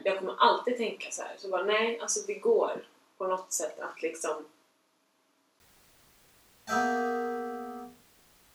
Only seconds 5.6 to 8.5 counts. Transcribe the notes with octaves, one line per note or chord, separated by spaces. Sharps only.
A#3 B3 G#4 E5 G5 A5